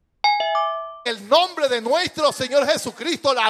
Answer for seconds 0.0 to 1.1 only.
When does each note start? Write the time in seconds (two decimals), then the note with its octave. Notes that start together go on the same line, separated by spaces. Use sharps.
0.24 G#5
0.40 E5
0.55 D6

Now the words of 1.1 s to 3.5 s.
el nombre de nuestro Señor Jesucristo. La